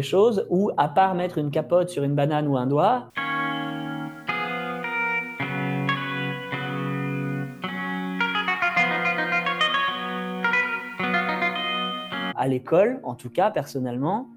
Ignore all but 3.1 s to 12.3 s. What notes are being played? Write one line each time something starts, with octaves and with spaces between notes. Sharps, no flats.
D#3 A#3 C#4 C#5
F3 B3 G#4
A#4
C#3 F#3 B3
C#5
B4
C#3 F#3 B3
F#3 C#4
A#4
G#4
F#4
F4
F3 B3 F4
D#4
F4
D#4
F4
C#5
D#5
C#5
F#3 B3
A#4
B4
A#4
F#3 B3
F4
D#4
F4
D#5
F#3 A#3 C#4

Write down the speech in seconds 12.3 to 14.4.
à l'école, en tout cas personnellement,